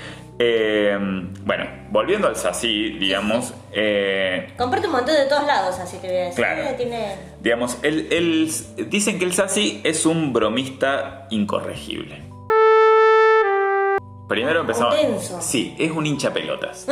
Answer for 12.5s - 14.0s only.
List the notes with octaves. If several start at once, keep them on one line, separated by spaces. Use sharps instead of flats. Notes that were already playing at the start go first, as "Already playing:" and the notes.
Already playing: A4
G4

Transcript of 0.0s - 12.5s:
Eh, bueno, volviendo al Saci, digamos. Eh, Comparte un montón de todos lados, así te voy a decir. Claro. Digamos, el, dicen que el Saci es un bromista incorregible.